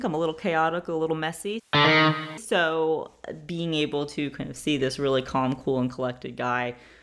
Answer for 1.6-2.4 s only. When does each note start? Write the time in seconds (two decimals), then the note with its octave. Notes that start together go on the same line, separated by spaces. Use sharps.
1.74 D3
1.84 D#3